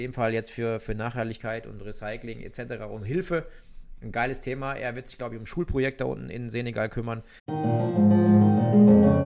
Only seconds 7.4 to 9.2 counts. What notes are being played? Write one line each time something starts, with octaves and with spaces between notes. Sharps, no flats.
D#3
A#2
F3
G#2
F3
G#2
D#3
A#2
G#3
F2
C#3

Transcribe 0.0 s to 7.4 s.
dem Fall jetzt für, für Nachhaltigkeit und Recycling etc. um Hilfe. Ein geiles Thema. Er wird sich, glaube ich, um Schulprojekte unten in Senegal kümmern.